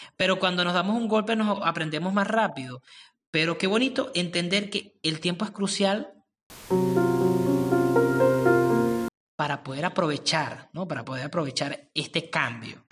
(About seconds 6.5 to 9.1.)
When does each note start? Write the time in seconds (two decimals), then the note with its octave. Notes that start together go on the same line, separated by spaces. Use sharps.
6.70 C3 F#3
6.96 F4
7.21 F#3
7.46 C#4
7.71 F4
7.96 A#4
8.20 C5
8.45 F4
8.70 A#3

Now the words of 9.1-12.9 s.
para poder aprovechar, ¿no? Para poder aprovechar este cambio.